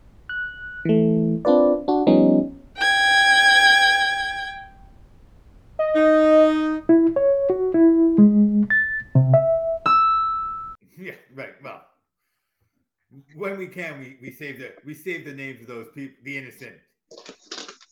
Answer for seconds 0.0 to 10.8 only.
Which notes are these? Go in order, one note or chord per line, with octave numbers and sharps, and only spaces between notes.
F#6
E3 A3
C4 D4 F4 B4 D5
D4 F#4
F3 G3 B3 C#4 D#4
G5 G#6
D#5
D#4
E4
C#5
F#4
E4
G#3
A6
C3
E5
E6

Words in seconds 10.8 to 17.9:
Yeah, right. Well, when we can, we, we save the we save the names of those people, the innocent.